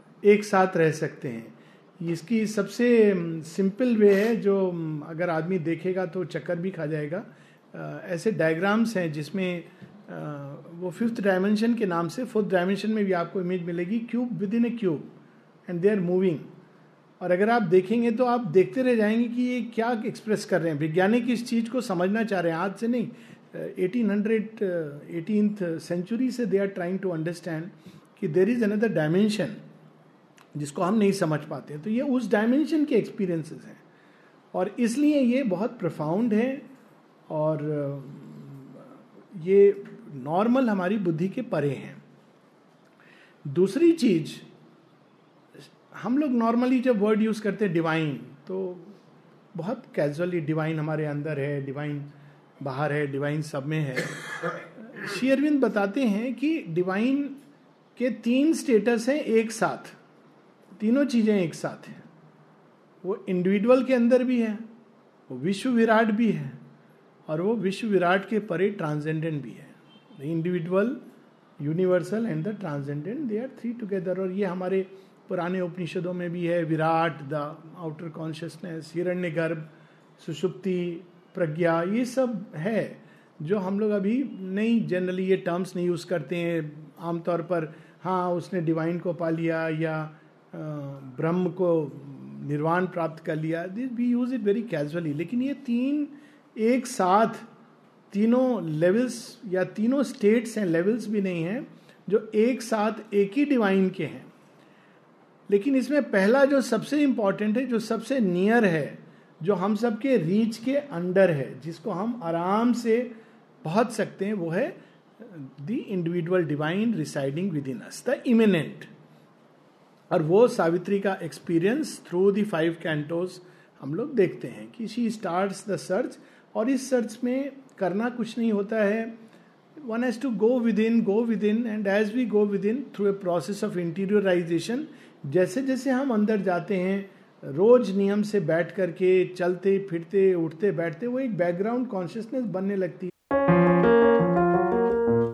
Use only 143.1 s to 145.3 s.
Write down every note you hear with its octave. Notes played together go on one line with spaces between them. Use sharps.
C#4
F3
C#4
A#3
C#4
F3
F4
F#3
A#3
A#3
A#2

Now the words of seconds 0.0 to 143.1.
एक साथ रह सकते हैं। इसकी सबसे सिंपल वे है जो अगर आदमी देखेगा तो चक्कर भी खा जाएगा। ऐसे डायग्राम्स हैं जिसमें वो फिफ्थ डायमेंशन के नाम से फोर्थ डायमेंशन में भी आपको इमेज मिलेगी cube within a cube and they are moving और अगर आप देखेंगे तो आप देखते रह जाएँगे कि ये क्या एक्सप्रेस कर रहे हैं। वैज्ञानिक इस चीज़ को समझना चाह रहे हैं। आज से नहीं एटीन हंड्रेड एटीन सेंचुरी से they are trying to understand कि देर इज़ अनदर डायमेंशन जिसको हम नहीं समझ पाते तो ये उस डायमेंशन के एक्सपीरियंसेस हैं। और इसलिए ये बहुत प्रफाउंड है और ये नॉर्मल हमारी बुद्धि के परे हैं। दूसरी चीज़, हम लोग नॉर्मली जब वर्ड यूज़ करते हैं डिवाइन तो बहुत कैजुअली डिवाइन हमारे अंदर है डिवाइन बाहर है डिवाइन सब में है। शेयरविंद बताते हैं कि डिवाइन के तीन स्टेटस हैं एक साथ। तीनों चीज़ें एक साथ हैं। वो इंडिविजुअल के अंदर भी है, वो विश्व विराट भी है, और वो विश्व विराट के परे ट्रांसजेंडेंट भी है। The individual universal and the transcendent they are three together और ये हमारे पुराने उपनिषदों में भी है, विराट द आउटर कॉन्शियसनेस हिरण्य गर्भ सुषुप्ति, प्रज्ञा, ये सब है, जो हम लोग अभी नहीं जनरली ये टर्म्स नहीं यूज़ करते हैं। आमतौर पर हाँ उसने डिवाइन को पा लिया या ब्रह्म को निर्वाण प्राप्त कर लिया। This we use it very casually लेकिन ये तीन एक साथ तीनों लेवल्स या तीनों स्टेट्स हैं लेवल्स भी नहीं हैं, जो एक साथ एक ही डिवाइन के हैं। लेकिन इसमें पहला जो सबसे इंपॉर्टेंट है, जो सबसे नियर है, जो हम सबके रीच के अंडर है, जिसको हम आराम से पहुँच सकते हैं, वो है the individual divine residing within us the immanent और वो सावित्री का experience through the five cantos हम लोग देखते हैं कि शी स्टार्ट द सर्च और इस सर्च में करना कुछ नहीं होता है। One has to go within go within and as we go within through a process of interiorization जैसे जैसे हम अंदर जाते हैं, रोज नियम से बैठ करके चलते, फिरते, उठते, बैठते, वो एक बैकग्राउंड कॉन्शियसनेस बनने लगती